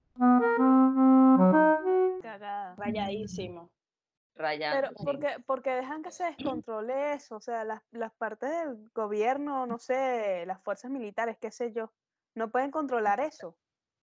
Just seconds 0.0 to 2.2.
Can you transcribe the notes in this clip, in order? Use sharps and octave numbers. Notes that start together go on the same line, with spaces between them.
B3
A#4
C4
C4
F#3
D#4
F#4